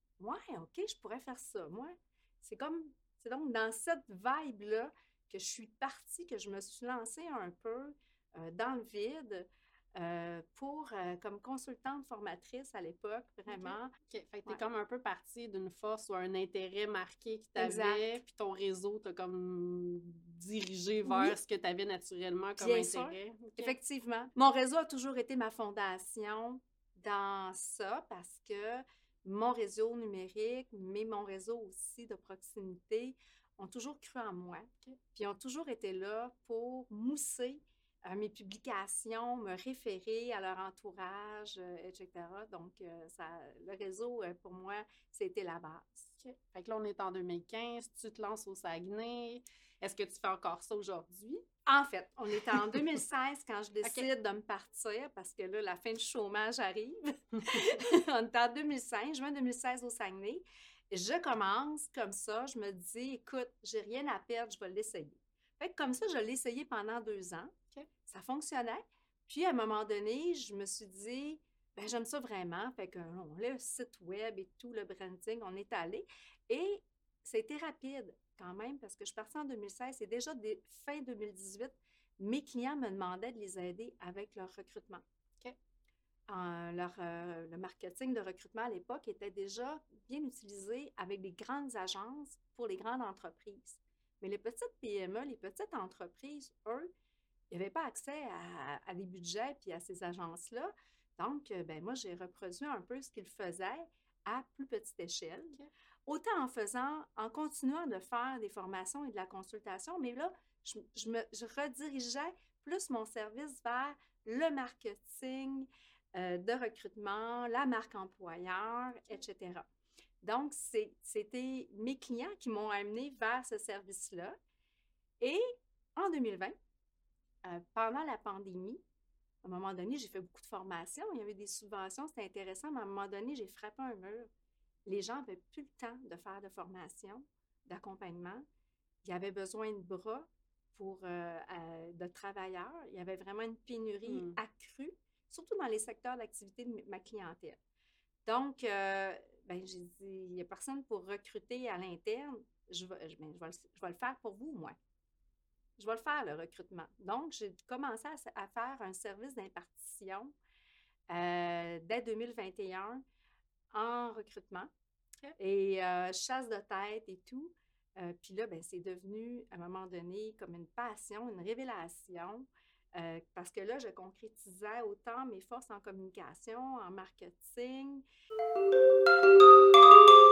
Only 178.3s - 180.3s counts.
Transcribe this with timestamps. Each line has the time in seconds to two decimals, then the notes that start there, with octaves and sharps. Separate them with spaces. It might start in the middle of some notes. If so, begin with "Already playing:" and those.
Already playing: A4
178.39 F5
178.56 G4
178.72 C5
178.90 G4
179.06 F5 F6
179.23 G4
179.40 C5 D#6
179.57 G4
179.74 F5 D6
179.83 D#6
179.91 G#4 D6
180.07 C5 D6